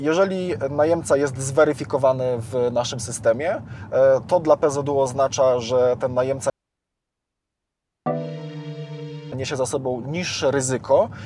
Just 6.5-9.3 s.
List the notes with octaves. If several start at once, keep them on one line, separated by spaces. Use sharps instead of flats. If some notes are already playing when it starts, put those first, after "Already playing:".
D3 D#3 B3 G4 A#4 B4 D5 E5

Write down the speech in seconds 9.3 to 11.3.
niesie za sobą niższe ryzyko,